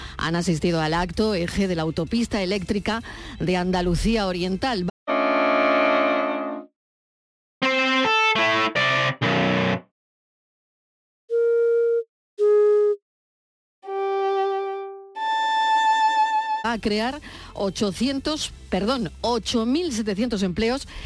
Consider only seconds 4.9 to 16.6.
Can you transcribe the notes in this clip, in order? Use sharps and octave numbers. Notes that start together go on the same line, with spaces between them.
A3 C#4 D4 F4 D#5
C4 C5
A4
A3 E4
C3 D5
B1 F#2
A#4
G#4
G4
A5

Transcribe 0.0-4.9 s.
han asistido al acto eje de la autopista eléctrica de Andalucía Oriental.